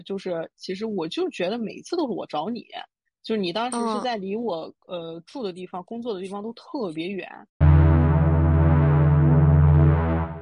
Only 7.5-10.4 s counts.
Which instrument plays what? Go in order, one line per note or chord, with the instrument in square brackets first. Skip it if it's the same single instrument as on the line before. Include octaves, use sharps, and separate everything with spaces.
[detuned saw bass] E2 [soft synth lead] D3